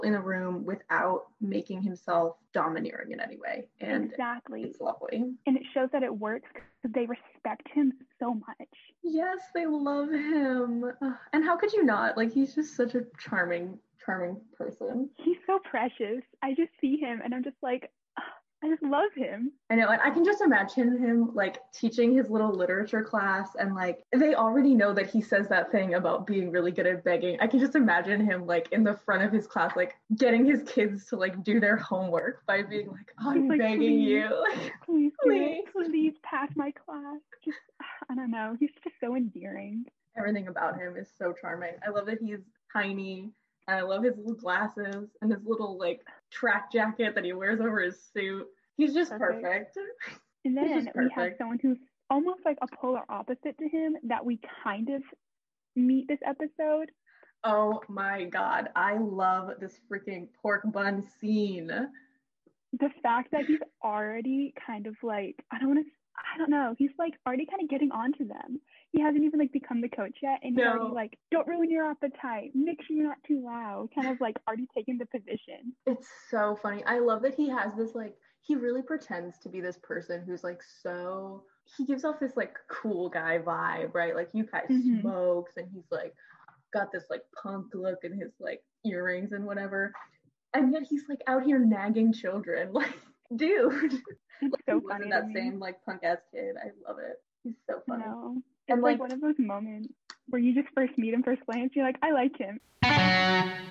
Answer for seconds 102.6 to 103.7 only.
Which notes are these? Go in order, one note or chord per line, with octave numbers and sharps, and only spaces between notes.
B3
D4
F#3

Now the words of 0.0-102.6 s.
in a room without making himself domineering in any way and exactly. it's lovely And it shows that it works because they respect him so much. yes they love him and how could you not like he's just such a charming charming person He's so precious. I just see him and I'm just like, "Ugh, I just love him. I know, and I can just imagine him like teaching his little literature class, and like they already know that he says that thing about being really good at begging. I can just imagine him like in the front of his class, like getting his kids to like do their homework by being like, "I'm like, begging "Please." you." Please. Please. please pass my class. Just, I don't know. He's just so endearing. Everything about him is so charming. I love that he's tiny. And I love his little glasses and his little like track jacket that he wears over his suit. He's just Perfect. perfect. And then just we have perfect. someone who's almost like a polar opposite to him that we kind of meet this episode. Oh my god, I love this freaking pork bun scene. The fact that he's already kind of like, I don't want to, I don't know, he's like already kind of getting onto them. He hasn't even like become the coach yet. And he's No. already like, don't ruin your appetite. Make sure you're not too loud. Kind of like already taking the position. It's so funny. I love that he has this like he really pretends to be this person who's like so he gives off this like cool guy vibe, right? Like you guys Mhm. smokes and he's like got this like punk look and his like earrings and whatever. And yet he's like out here nagging children. Like, dude. Like, so funny. that me. same like punk ass kid. I love it. He's so funny. No. And, It's like, like- one of those moments where you just first meet him first glance, you're like, I like him.